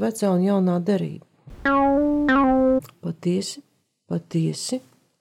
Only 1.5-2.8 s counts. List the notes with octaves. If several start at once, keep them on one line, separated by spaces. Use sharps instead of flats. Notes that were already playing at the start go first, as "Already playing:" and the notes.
C#4
D4
C4
C#4
C4